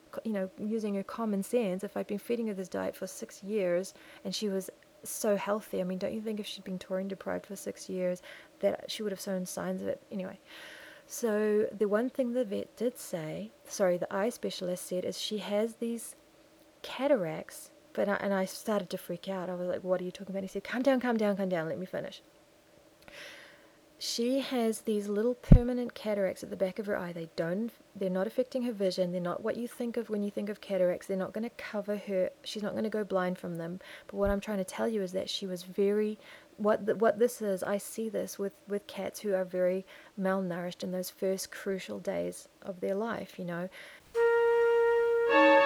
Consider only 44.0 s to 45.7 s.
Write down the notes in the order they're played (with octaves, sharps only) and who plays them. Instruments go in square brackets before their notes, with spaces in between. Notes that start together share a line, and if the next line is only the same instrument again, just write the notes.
[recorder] A#4
[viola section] D#4 C#5 A5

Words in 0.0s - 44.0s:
you know using her common sense if i'd been feeding her this diet for six years and she was so healthy i mean don't you think if she'd been taurine deprived for six years that she would have shown signs of it anyway so the one thing the vet did say sorry the eye specialist said is she has these cataracts but I, and I started to freak out. I was like, "What are you talking about?" He said, "Calm down, calm down, calm down. Let me finish." She has these little permanent cataracts at the back of her eye. They don't they're not affecting her vision. They're not what you think of when you think of cataracts. They're not going to cover her. She's not going to go blind from them. But what I'm trying to tell you is that she was very what the, what this is, I see this with with cats who are very malnourished in those first crucial days of their life, you know.